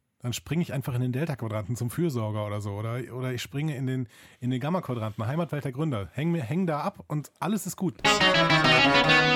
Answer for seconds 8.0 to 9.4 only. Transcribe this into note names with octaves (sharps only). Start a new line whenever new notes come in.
G#3 C#4
F#3 D#4
E3 E4
D#3 E4
B2 D#4
B3
C#4
C#3
B3
D#3
B3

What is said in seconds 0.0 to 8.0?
Dann springe ich einfach in den Delta-Quadranten zum Fürsorger oder so. Oder, oder ich springe in den, in den Gamma-Quadranten, Heimatwelt der Gründer. Häng, mir, häng da ab und alles ist gut.